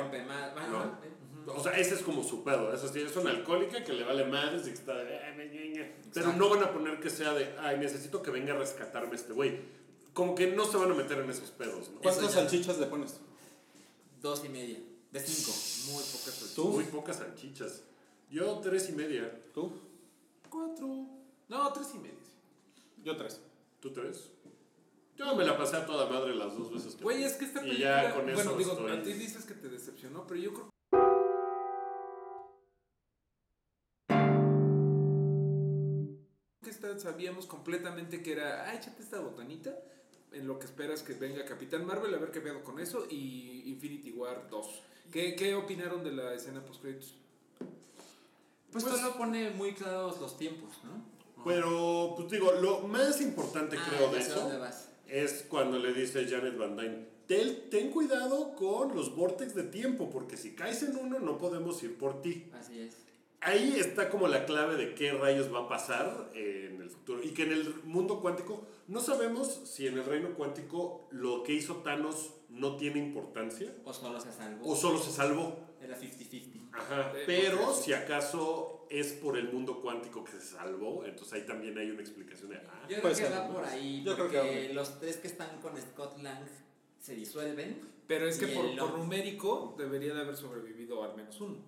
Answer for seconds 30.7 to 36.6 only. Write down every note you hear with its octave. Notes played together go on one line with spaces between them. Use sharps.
F#4 G4 B4 F5 G5 D#6
D3 G3 A3 F5